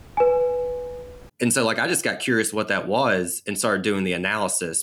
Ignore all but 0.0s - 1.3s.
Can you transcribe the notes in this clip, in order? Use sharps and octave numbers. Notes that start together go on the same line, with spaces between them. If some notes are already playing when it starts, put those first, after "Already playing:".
B4 G#5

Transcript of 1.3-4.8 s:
And so, like, I just got curious what that was and started doing the analysis